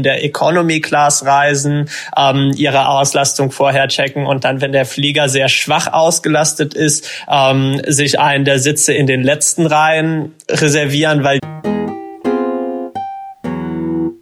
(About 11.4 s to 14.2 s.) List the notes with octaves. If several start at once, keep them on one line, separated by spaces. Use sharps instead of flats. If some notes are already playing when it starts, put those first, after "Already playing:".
D#3
E2 G#3 G#4 D#5
G4
B3 C4 F4 G4 G#4 C5
G5
E2 E3 F#3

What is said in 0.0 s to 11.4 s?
in der Economy Class reisen, ähm, ihre Auslastung vorher checken und dann, wenn der Flieger sehr schwach ausgelastet ist, ähm, sich einen der Sitze in den letzten Reihen reservieren, weil